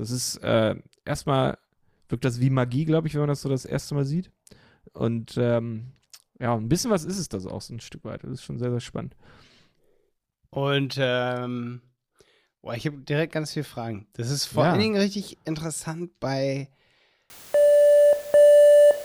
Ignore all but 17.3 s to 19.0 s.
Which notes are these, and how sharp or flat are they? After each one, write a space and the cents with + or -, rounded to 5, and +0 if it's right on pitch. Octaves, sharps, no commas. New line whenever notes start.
D5 -10
D5 -5